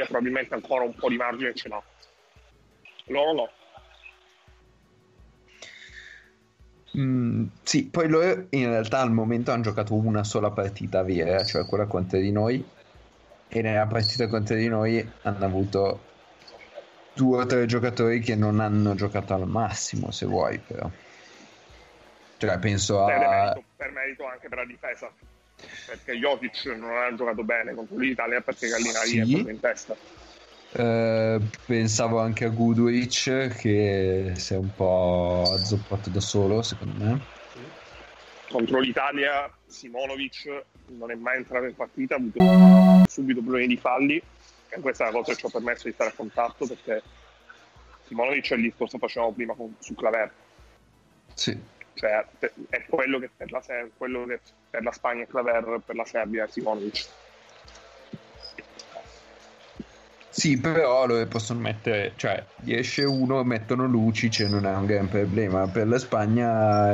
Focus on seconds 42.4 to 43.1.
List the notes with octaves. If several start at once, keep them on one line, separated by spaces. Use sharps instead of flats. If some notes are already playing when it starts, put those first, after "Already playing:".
Already playing: F#3 E5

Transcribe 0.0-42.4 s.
probabilmente ancora un po' di margine ce l'ha. Loro no. Mm, sì, poi loro in realtà al momento hanno giocato una sola partita vera, cioè quella contro di noi, e nella partita contro di noi hanno avuto due o tre giocatori che non hanno giocato al massimo, se vuoi, però. Cioè, penso Per a... merito, per merito anche per la difesa. Perché Jokic non ha giocato bene contro l'Italia perché Gallinari Sì. è proprio in testa. Eh, pensavo anche a Goodrich che si è un po' azzoppato da solo, secondo me. Contro l'Italia Simonovic non è mai entrato in partita, ha avuto